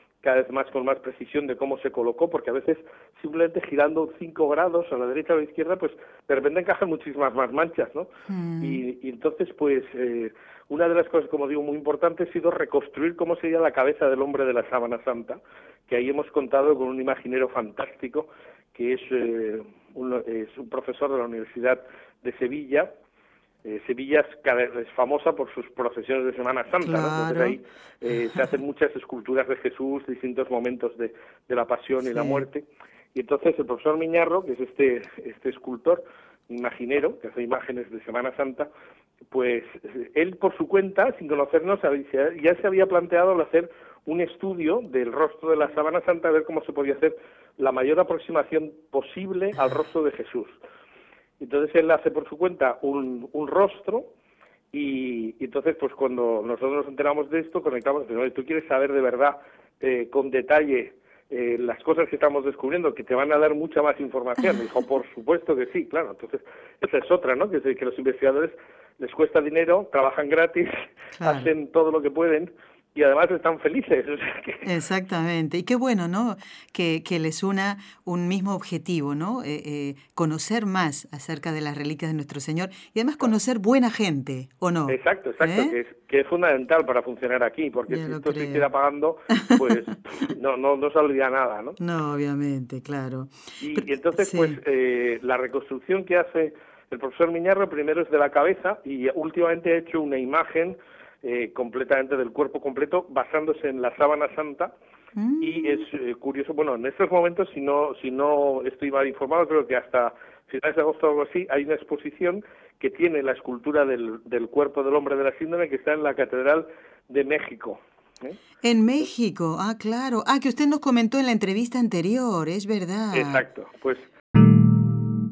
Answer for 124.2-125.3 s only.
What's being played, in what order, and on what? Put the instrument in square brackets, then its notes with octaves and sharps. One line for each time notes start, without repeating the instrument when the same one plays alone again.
[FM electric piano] A#2 D#3 G3 A3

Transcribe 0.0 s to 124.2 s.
cada vez más con más precisión de cómo se colocó, porque a veces simplemente girando cinco grados a la derecha o a la izquierda, pues de repente encajan muchísimas más manchas, ¿no? Mm. Y, entonces, pues, eh, una de las cosas, como digo, muy importante ha sido reconstruir cómo sería la cabeza del hombre de la sábana santa, que ahí hemos contado con un imaginero fantástico, que es, eh, es un profesor de la Universidad de Sevilla, eh, Sevilla es, famosa por sus procesiones de Semana Santa, Entonces ahí eh, se hacen muchas esculturas de Jesús, distintos momentos de, la pasión y la muerte. Y entonces el profesor Miñarro, que es este, este escultor imaginero, que hace imágenes de Semana Santa, pues él por su cuenta, sin conocernos, ya se había planteado hacer un estudio del rostro de la Sábana Santa, a ver cómo se podía hacer la mayor aproximación posible al rostro de Jesús. Entonces él hace por su cuenta un, un rostro y, entonces pues cuando nosotros nos enteramos de esto conectamos, y tú quieres saber de verdad eh, con detalle eh, las cosas que estamos descubriendo, que te van a dar mucha más información. dijo, por supuesto que sí, claro. Entonces, esa es otra, ¿no? Que, es que los investigadores les cuesta dinero, trabajan gratis, hacen todo lo que pueden y además están felices. Exactamente. Y qué bueno, ¿no? Que, que, les una un mismo objetivo, ¿no? Eh, eh, conocer más acerca de las reliquias de nuestro Señor y además conocer buena gente, ¿o no? Exacto, exacto, ¿Eh? que, es, que es fundamental para funcionar aquí, porque si esto se queda pagando, pues no, no, no saldría nada, ¿no? No, obviamente, claro. Y, entonces, pues la reconstrucción que hace el profesor Miñarro primero es de la cabeza y últimamente ha hecho una imagen eh, completamente del cuerpo completo, basándose en la sábana santa. Mm. Y es eh, curioso, bueno, en estos momentos, si no, si no estoy mal informado, creo que hasta finales de agosto o algo así, hay una exposición que tiene la escultura del, del cuerpo del hombre de la síndrome que está en la Catedral de México. ¿eh? En México, ah, claro. Ah, que usted nos comentó en la entrevista anterior, es verdad. Exacto, pues